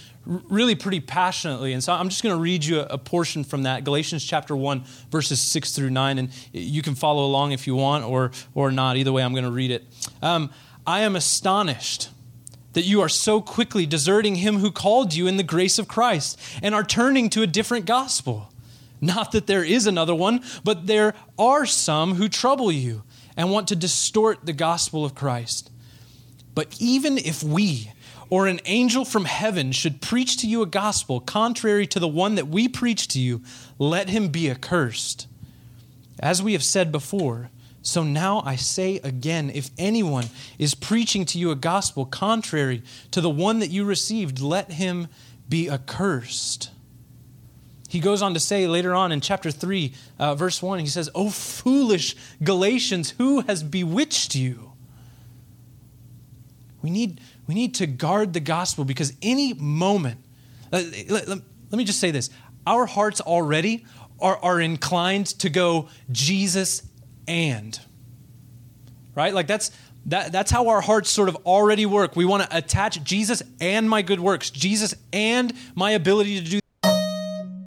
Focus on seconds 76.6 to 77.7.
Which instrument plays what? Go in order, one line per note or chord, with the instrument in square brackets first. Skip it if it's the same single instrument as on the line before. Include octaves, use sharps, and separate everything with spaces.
[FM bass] F#3 [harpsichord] D#5